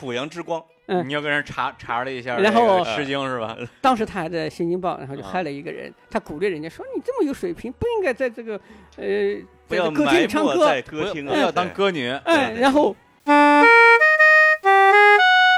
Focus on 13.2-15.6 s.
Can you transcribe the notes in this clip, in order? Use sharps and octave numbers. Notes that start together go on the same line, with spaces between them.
D4
A#4
D#5
D#5
G4
G#4
F#5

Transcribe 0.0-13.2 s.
濮阳之光，嗯。你要跟人查查了一下，然后《诗经》是吧？当时他还在《新京报》，然后就害了一个人，他鼓励人家说：“你这么有水平，不应该在这个呃不要在歌厅里唱歌。不要歌厅啊，当歌女，”哎，然后